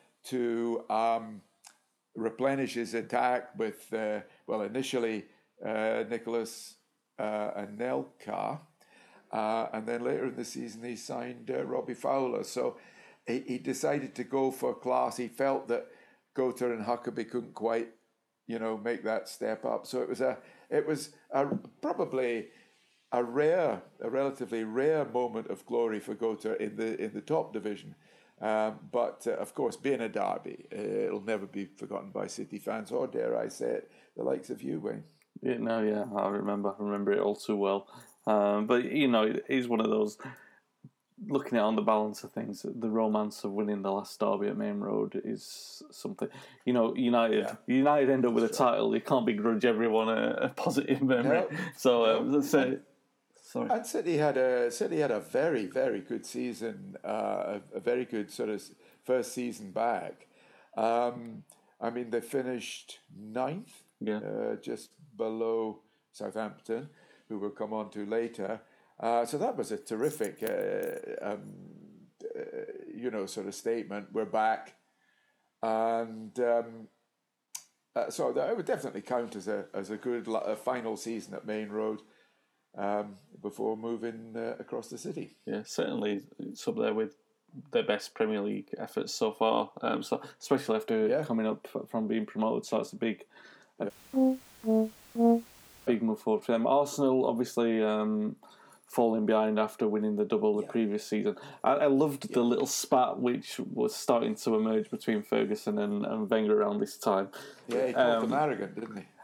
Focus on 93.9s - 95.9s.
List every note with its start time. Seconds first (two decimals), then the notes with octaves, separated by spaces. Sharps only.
94.14 C4
94.66 A3
95.18 A#3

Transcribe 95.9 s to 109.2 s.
big move forward for them. Arsenal obviously. Um, falling behind after winning the double the yeah. previous season. I, I loved the little spat which was starting to emerge between Ferguson and, and Wenger around this time. Yeah, he called um, them arrogant, didn't he?